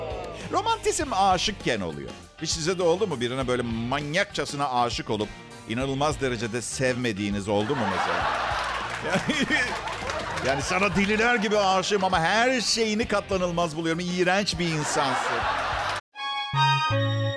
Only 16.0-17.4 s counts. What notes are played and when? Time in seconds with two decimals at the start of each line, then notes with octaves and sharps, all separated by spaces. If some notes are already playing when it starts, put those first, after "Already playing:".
16.14 G#5 C#6
16.53 C#3 A#5 D#6 G6
16.90 A2 C#4 A#6